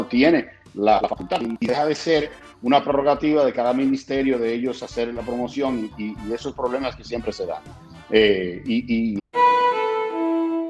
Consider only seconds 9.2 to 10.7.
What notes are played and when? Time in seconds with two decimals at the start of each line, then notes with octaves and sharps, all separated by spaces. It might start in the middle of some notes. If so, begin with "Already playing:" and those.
9.35 B4
9.74 A4
10.12 E4